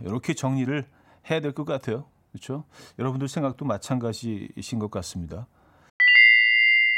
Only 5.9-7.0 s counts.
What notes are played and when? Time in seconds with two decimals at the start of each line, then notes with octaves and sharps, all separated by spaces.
6.00 B6
6.08 F7
6.15 C7